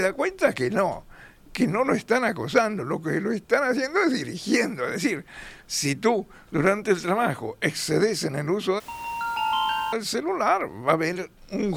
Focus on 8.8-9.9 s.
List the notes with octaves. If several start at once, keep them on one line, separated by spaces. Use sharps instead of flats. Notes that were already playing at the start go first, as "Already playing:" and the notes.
A#5
A#5
F6
A5 F7
C6 G7
G6 F7